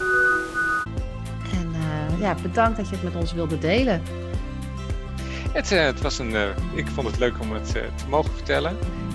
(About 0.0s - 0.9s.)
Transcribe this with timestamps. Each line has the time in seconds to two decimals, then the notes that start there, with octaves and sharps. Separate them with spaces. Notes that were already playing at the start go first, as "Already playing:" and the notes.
Already playing: F#4 D#6 F#6
0.10 B4
0.32 E4
0.52 E4 D#6 F#6